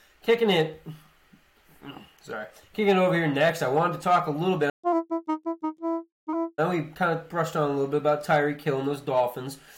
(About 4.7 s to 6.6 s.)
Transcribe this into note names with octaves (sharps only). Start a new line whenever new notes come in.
F4
E4
E4
D#4
E4
D#4
E4
D#4
E4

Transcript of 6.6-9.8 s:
I know we kind of brushed on a little bit about Tyree killing those Dolphins